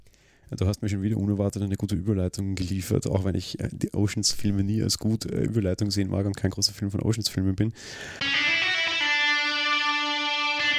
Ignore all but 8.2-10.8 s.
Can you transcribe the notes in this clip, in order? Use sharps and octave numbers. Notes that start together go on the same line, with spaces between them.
C#4
D4
E4
F#4
E4
E4
D4
D4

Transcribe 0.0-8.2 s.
Du hast mir schon wieder unerwartet eine gute Überleitung geliefert, auch wenn ich äh, die Oceans-Filme nie als gute äh, Überleitung sehen mag und kein großer Film von Oceans-Filmen bin.